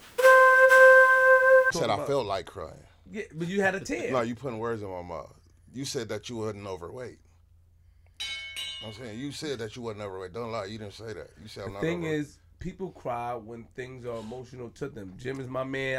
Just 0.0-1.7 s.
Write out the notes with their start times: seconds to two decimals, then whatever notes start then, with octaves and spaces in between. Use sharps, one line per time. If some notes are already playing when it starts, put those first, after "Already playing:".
0.19 B4
0.22 C5
0.69 C5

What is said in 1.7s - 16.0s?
talked said I felt like crying. Yeah, but you had a tear. No, you putting words in my mouth. You said that you wasn't overweight. I'm saying you said that you wasn't overweight. Don't lie. You didn't say that. You said I'm the not thing overweight. is, people cry when things are emotional to them. Jim is my man.